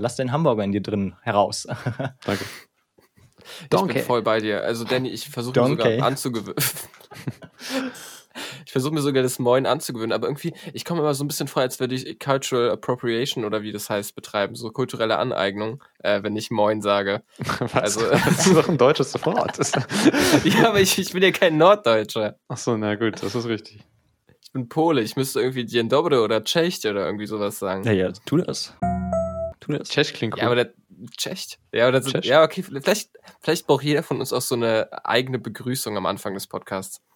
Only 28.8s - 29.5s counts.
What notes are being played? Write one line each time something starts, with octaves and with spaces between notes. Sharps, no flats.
E2 B2 F#3 F5
E5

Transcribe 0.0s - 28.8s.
Lass den Hamburger in dir drin heraus. Danke. Ich Donkey. bin voll bei dir. Also Danny, ich versuche sogar anzugewöhnen. ich versuche mir sogar das Moin anzugewöhnen, aber irgendwie, ich komme immer so ein bisschen vor, als würde ich Cultural Appropriation oder wie das heißt betreiben, so kulturelle Aneignung, äh, wenn ich Moin sage. Was? Also, das ist doch ein deutsches Wort. ja, aber ich, ich bin ja kein Norddeutscher. Ach so, na gut, das ist richtig. Ich bin Pole, ich müsste irgendwie Dzień dobry oder Cześć oder irgendwie sowas sagen. Ja, ja, tu das.